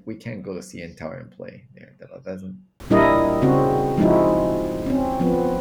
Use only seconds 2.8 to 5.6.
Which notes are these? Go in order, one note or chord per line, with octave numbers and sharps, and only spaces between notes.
A#2 G3 D4 E4 A#4 D#5
C#3 C4 F#4
F3 G#3 D#4 E4 F#4
C4 C#4
F3 B3 C4